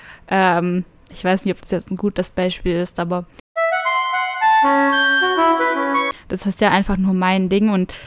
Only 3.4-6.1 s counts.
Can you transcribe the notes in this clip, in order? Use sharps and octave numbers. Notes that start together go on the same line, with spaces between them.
E5
F#5
C6
F#5
A5
C#4
G6
F#4
E4
B4
C#4
C#6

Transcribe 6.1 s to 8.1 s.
das ist ja einfach nur mein Ding. Und